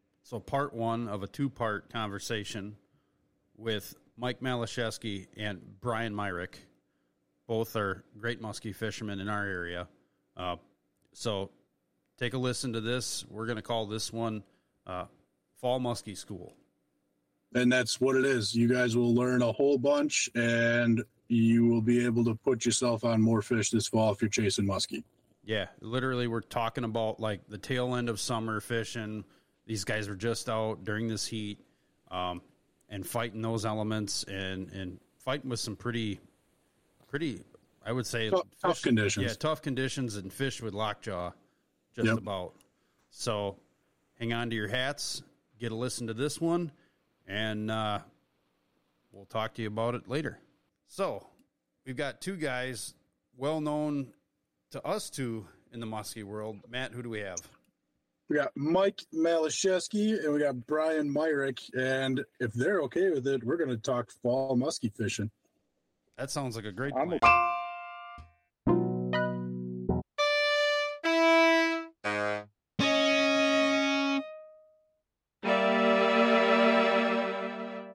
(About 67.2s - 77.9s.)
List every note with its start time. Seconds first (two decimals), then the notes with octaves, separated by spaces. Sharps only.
67.22 F5 C6 D6 D7 E7
68.67 B2 F#3 G#3 D#4 F4
69.13 D#5 B5 F#6
69.89 E2 B2 F#3
70.19 D5
71.04 E4
72.05 G#2
72.80 C#4 D#5
75.43 G3 A#3 D5 E5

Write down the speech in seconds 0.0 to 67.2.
So, part one of a two part conversation with Mike Malaczewski and Brian Mirek. Both are great muskie fishermen in our area. Uh, so, take a listen to this. We're going to call this one uh, Fall Muskie School. And that's what it is. You guys will learn a whole bunch and you will be able to put yourself on more fish this fall if you're chasing muskie. Yeah, literally, we're talking about like the tail end of summer fishing. These guys are just out during this heat um, and fighting those elements and and fighting with some pretty, pretty, I would say, Tough- tough conditions. Yeah, tough conditions and fish with lockjaw, just Yep. about. So, hang on to your hats. Get a listen to this one, and uh, we'll talk to you about it later. So, we've got two guys well known to us two in the muskie world. Matt, who do we have? We got Mike Malaczewski and we got Brian Mirek. And if they're okay with it, we're going to talk fall muskie fishing. That sounds like a great I'm plan.